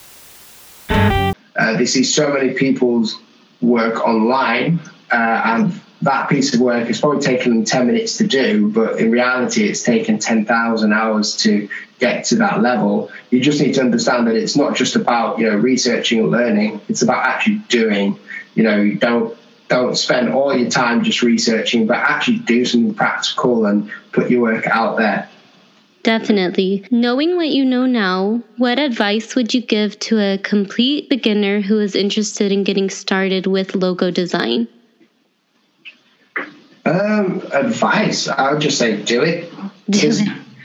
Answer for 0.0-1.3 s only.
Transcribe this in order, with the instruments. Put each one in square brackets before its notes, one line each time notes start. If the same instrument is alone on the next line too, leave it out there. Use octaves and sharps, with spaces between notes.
[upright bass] E2 G2 [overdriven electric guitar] G#3 A4
[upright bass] F#2 C#3 [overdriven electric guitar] G4